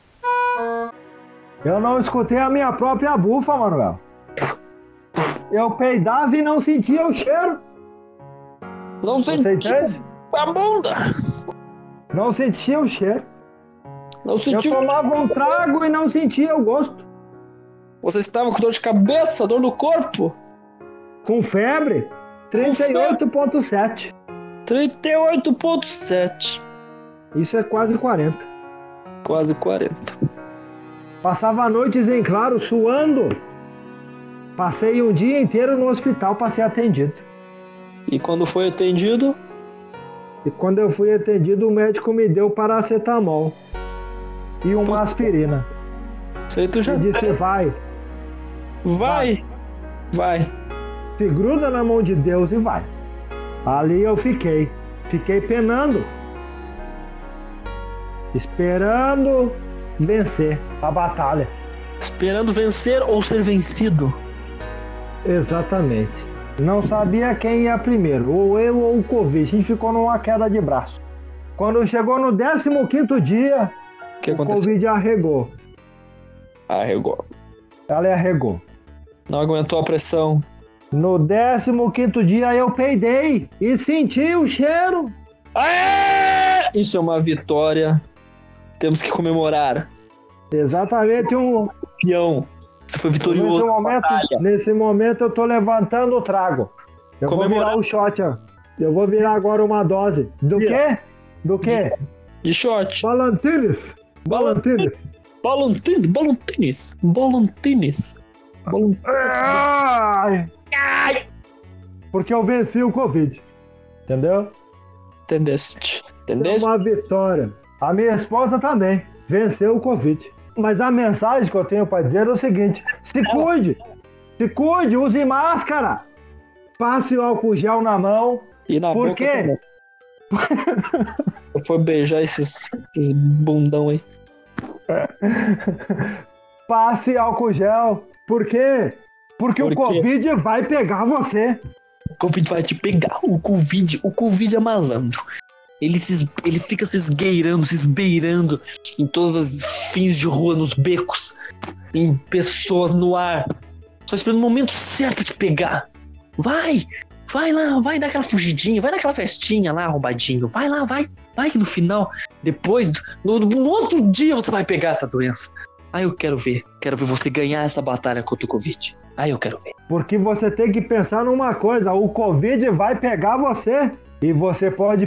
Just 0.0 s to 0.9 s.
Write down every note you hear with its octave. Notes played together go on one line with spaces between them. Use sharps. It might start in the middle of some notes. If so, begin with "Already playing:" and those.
B4
A#3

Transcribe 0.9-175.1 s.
Eu não escutei a minha própria bufa, Manuel. Eu peidava e não sentia o cheiro. Não Você senti entende? a bunda. Não sentia o cheiro. Não Eu sentiu. tomava um trago e não sentia o gosto. Você estava com dor de cabeça, dor no corpo. Com febre, 38,7. 38,7. Isso é quase 40. Quase 40. Passava noites em claro, suando. Passei um dia inteiro no hospital para ser atendido. E quando foi atendido, E quando eu fui atendido, o médico me deu paracetamol e uma aspirina. isso aí tu já E disse: vai, vai. Vai. se gruda na mão de Deus e vai. Ali eu fiquei. Fiquei penando. Esperando vencer a batalha. Esperando vencer ou ser vencido. Exatamente. Não sabia quem ia primeiro, ou eu ou o Covid. A gente ficou numa queda de braço. Quando chegou no 15 dia, O que o aconteceu? Covid arregou. Arregou. Ela arregou. Não aguentou a pressão. No 15 dia eu peidei e senti o cheiro. Aê! Isso é uma vitória. Temos que comemorar. Exatamente um. Campeão. Você foi Nesse vitorioso. na momento, nesse momento eu tô levantando o trago. Eu vou Comemorar. virar o shot, ó. Eu vou virar agora uma dose. Do quê? Do quê? De shot. Balantines. Balantines. Balantines. Balantines. Balantines. Balantines. Ai! Ai! Porque eu venci o Covid. Entendeu? Entendeste? É Entendeste? uma vitória. A minha esposa também venceu o Covid. Mas a mensagem que eu tenho para dizer é o seguinte: se cuide, se cuide, use máscara. passe o álcool gel na mão. E na Por boca quê? Eu for beijar esses, esses bundão aí. Passe álcool gel. Por quê? Porque Por o quê? Covid vai pegar você. O Covid vai te pegar. O Covid, o Covid é malandro. Ele, se, ele fica se esgueirando, se esbeirando em todos os fins de rua, nos becos, em pessoas no ar. Só esperando o momento certo te pegar. Vai! Vai lá, vai dar aquela fugidinha, vai naquela festinha lá, arrombadinho. Vai lá, vai. Vai no final, depois, no, no outro dia você vai pegar essa doença. Aí eu quero ver. Quero ver você ganhar essa batalha contra o Covid. Aí eu quero ver. Porque você tem que pensar numa coisa: o Covid vai pegar você e você pode